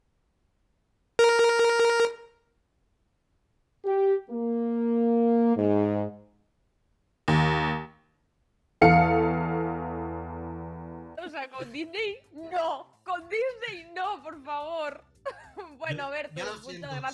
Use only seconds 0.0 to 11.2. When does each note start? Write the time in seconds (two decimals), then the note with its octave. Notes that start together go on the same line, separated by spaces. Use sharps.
1.19 A#4
3.85 G4
4.29 A#3
5.56 G#2
7.28 D#2
8.81 E2 A4 F5 C#7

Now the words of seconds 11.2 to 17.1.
O sea, con Disney, no. Con Disney, no, por favor. Bueno, Yo- Berto, yo lo siento, gracias.